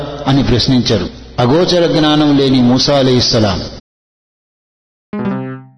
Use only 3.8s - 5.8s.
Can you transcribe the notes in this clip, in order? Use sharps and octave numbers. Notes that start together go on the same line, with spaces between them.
G#3
B2
G3
C3